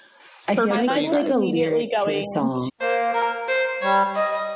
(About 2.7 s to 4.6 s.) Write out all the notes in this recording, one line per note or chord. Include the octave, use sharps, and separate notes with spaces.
A#3 C5
A#4
C5
G3 C#5
D#5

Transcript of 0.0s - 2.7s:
I feel like mind it's like is a immediately lyric to a going song.